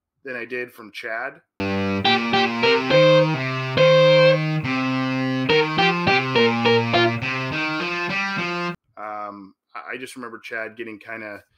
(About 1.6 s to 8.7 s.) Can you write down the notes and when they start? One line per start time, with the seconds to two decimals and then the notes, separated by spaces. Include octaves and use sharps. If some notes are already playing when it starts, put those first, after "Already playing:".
Already playing: G2
2.05 A#2 G4
2.34 A#2 G4
2.63 C3 A#4
2.91 D#3 C5
3.34 C3
3.77 D#3 C5
4.64 C3
5.50 D#3 A#4
5.78 F3 G4
6.07 C3 G4
6.36 A#2 A#4
6.66 A#4
6.94 F4
7.22 C3
7.52 D#3
7.80 F3
8.09 G3
8.38 F3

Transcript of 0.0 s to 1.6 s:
than I did from Chad.